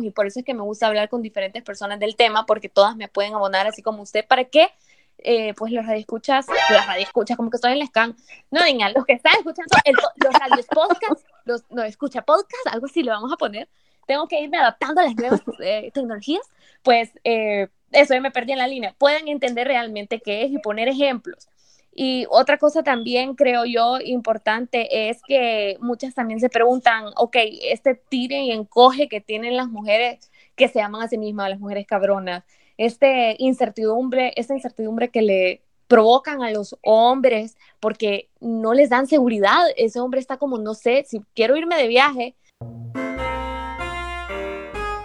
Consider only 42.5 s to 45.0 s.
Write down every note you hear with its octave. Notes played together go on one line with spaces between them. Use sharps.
A#2
F2 A3 C4 C5
B1 A#3 C4
B1 F4 F5
D#2 G3
G1 G#4